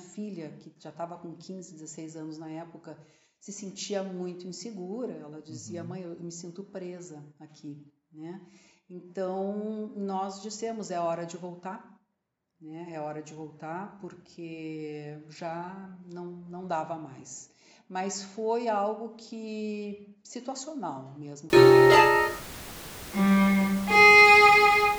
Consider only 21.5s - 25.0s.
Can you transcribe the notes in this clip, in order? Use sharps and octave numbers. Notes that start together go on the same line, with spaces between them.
C3 C#4 D#4 F4 A4 D#5 A#5
G#4 D5 F5 A5
G3
G#4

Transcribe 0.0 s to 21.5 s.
filha, que já estava com 15, 16 anos na época, se sentia muito insegura, ela dizia, uhum. mãe, eu me sinto presa aqui, né? Então, nós dissemos, é hora de voltar, né? É hora de voltar porque já não, não dava mais mas foi algo que situacional mesmo,